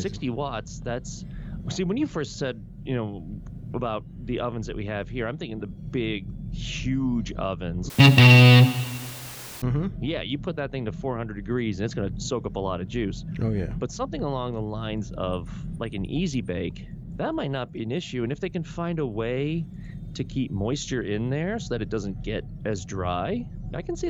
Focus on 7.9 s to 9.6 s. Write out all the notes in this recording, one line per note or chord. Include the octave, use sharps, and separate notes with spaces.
C#3
B2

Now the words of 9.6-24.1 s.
Mhm. Yeah, you put that thing to 400 degrees and it's going to soak up a lot of juice. Oh yeah. But something along the lines of like an easy bake, that might not be an issue. And if they can find a way to keep moisture in there so that it doesn't get as dry, I can see